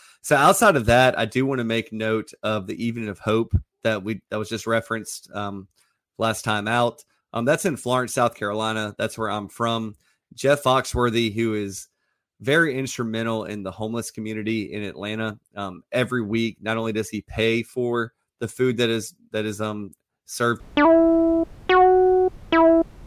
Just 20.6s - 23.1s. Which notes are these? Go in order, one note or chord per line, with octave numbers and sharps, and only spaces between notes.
D4
E4
F#4
E4